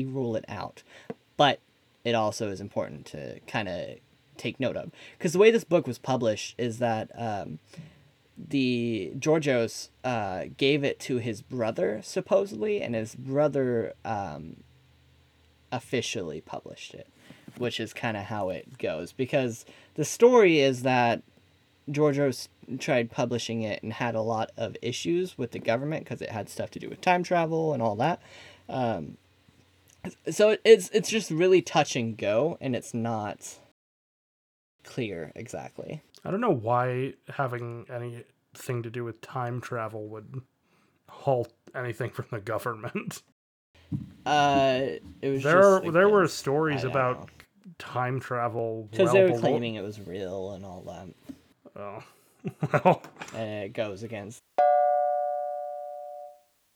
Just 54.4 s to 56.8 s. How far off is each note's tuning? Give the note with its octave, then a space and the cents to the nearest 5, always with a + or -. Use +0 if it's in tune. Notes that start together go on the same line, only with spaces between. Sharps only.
D5 +0 F#5 -35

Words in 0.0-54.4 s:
rule it out, but it also is important to kind of take note of because the way this book was published is that um, the Georgios uh, gave it to his brother supposedly, and his brother um, officially published it, which is kind of how it goes. Because the story is that Georgios tried publishing it and had a lot of issues with the government because it had stuff to do with time travel and all that. Um, so it's it's just really touch and go, and it's not clear exactly. I don't know why having anything to do with time travel would halt anything from the government. Uh, it was There just are there were stories about know. time travel because well they were below- claiming it was real and all that. Oh. Well, uh, it goes against